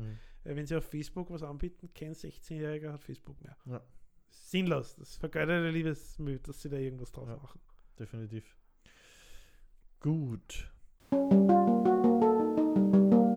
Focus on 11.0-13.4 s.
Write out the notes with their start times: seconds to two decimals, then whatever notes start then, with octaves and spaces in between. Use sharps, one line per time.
11.12 C#4
11.31 G3
11.49 F4
11.67 A#3
11.85 F#4
12.04 A#3
12.22 A4
12.40 D#4
12.58 D#4
12.76 G3
12.93 G3
13.12 A#3